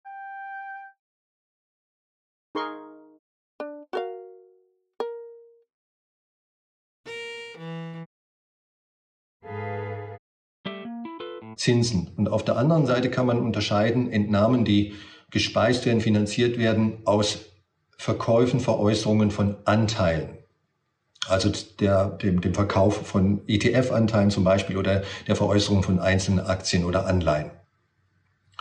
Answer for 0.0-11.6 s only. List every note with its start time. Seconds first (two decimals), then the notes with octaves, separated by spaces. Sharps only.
0.06 G5
2.55 D#4 G#4 A#4 C6 C#6
3.60 D4
3.93 F#4 A#4 F5
5.00 A#4
7.06 A#4
7.58 E3
9.45 G#2 G#4 A4 B4 F5
10.66 G3 A3 G4 E5
10.85 A#3
11.05 E4
11.20 F4 A4 B4
11.42 A2